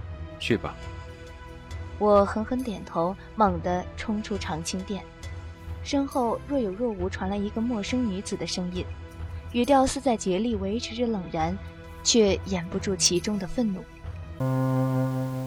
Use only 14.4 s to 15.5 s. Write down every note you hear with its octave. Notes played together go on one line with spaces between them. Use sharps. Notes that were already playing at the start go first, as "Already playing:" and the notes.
Already playing: C3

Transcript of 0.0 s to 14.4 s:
：“去吧。”我狠狠点头，猛地冲出长青殿，身后若有若无传来一个陌生女子的声音，语调似在竭力维持着冷然，却掩不住其中的愤怒。